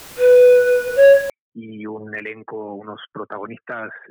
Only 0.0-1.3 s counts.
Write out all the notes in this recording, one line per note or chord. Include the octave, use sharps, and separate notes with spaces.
B4
C#5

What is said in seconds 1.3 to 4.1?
y un elenco, unos protagonistas